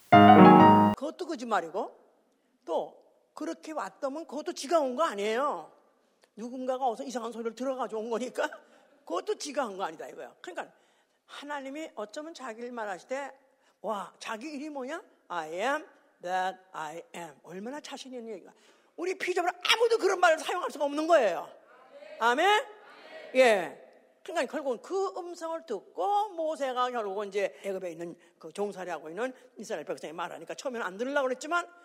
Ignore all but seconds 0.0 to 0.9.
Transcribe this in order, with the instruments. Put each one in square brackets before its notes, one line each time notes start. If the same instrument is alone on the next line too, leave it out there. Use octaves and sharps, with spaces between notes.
[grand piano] G#2 F5
F#5
D#3 F#3 A#3
G#5
G#2 A#5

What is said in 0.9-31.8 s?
그것도 거짓말이고 또 그렇게 왔다면 그것도 지가 온 거 아니에요. 누군가가 어서 이상한 소리를 들어가지고 온 거니까 그것도 지가 한 거 아니다 이거야. 그러니까 하나님이 어쩌면 자기를 말하실 때 와, 자기 일이 뭐냐? I am that I am. 얼마나 자신 있는 얘기가. 우리 피조물 아무도 그런 말을 사용할 수가 없는 거예요. 아멘? 예. 그러니까 결국은 그 음성을 듣고 모세가 결국은 이제 애굽에 있는 그 종살이 하고 있는 이스라엘 백성이 말하니까 처음에는 안 들으려고 그랬지만